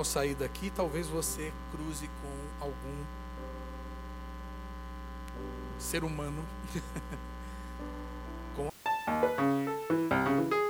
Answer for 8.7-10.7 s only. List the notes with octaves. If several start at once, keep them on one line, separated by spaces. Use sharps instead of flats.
A5
D#2
B4
C#3
A4
E3
C2
C#3
E3
G#4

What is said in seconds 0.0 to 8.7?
sair daqui, talvez você cruze com algum ser humano, com